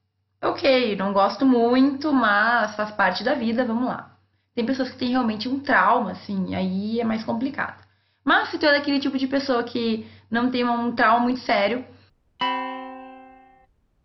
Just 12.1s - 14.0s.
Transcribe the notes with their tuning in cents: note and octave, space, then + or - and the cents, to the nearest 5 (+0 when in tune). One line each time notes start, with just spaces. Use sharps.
C4 +0 F#4 +35 B5 +5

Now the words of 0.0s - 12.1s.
ok, não gosto muito, mas faz parte da vida, vamos lá. Tem pessoas que têm realmente um trauma, assim, aí é mais complicado. Mas se tu é daquele tipo de pessoa que não tem um trauma muito sério,